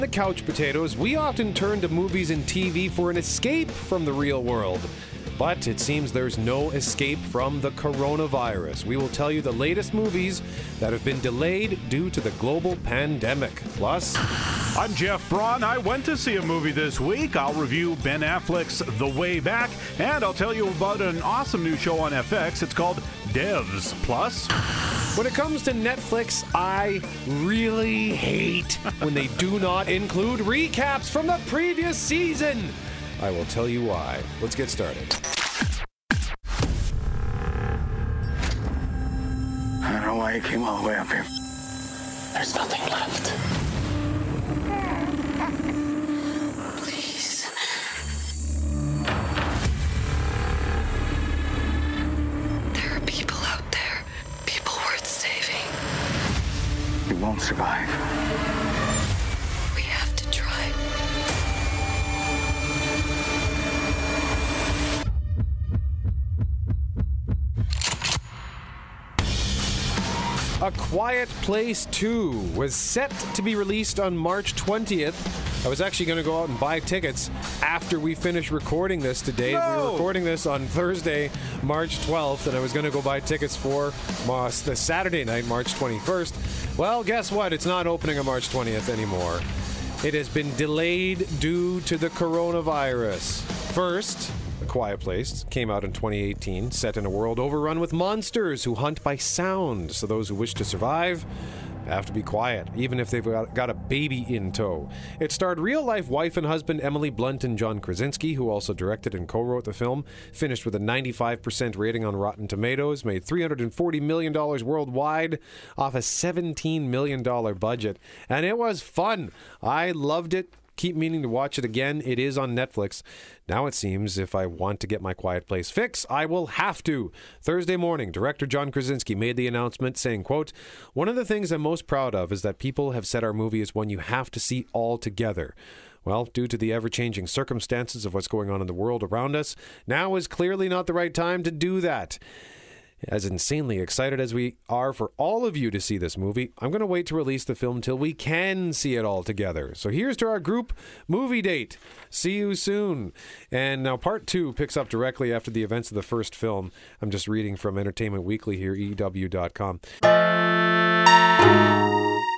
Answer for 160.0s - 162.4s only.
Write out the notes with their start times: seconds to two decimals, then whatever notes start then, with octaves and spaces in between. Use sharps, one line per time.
160.03 F3 A3 D#5 G#5 D6
161.06 A#5
161.39 G#2 D#4 F4 F#4